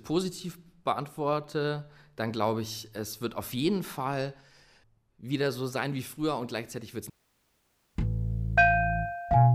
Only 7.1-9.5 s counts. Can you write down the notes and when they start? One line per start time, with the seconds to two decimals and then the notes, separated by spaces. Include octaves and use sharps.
7.98 A1 E3
8.57 F5 G6 D#7
9.31 B2 D4 F5 G#5